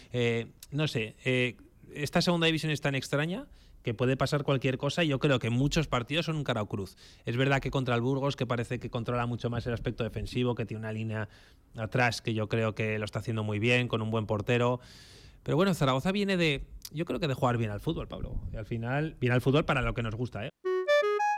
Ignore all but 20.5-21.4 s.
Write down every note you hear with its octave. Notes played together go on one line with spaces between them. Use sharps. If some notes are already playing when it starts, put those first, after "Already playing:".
F#4
D5
G#4
G#5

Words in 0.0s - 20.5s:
Eh, no sé, eh, esta segunda división es tan extraña que puede pasar cualquier cosa y yo creo que muchos partidos son un cara o cruz. Es verdad que contra el Burgos, que parece que controla mucho más el aspecto defensivo, que tiene una línea atrás que yo creo que lo está haciendo muy bien, con un buen portero. Pero bueno, Zaragoza viene de, yo creo que de jugar bien al fútbol, Pablo. Y al final, bien al fútbol para lo que nos gusta, ¿eh?